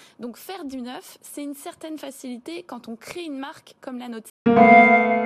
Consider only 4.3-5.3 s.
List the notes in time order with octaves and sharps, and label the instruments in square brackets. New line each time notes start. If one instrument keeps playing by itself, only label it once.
[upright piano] A#3
[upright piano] A3 B3 [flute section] F5